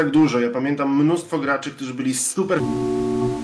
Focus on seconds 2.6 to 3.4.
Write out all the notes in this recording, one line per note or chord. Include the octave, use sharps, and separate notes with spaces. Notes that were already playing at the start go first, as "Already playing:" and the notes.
Already playing: B2 A#3 D4 F#4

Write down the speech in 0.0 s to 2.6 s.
tak dużo. Ja pamiętam mnóstwo graczy, którzy byli super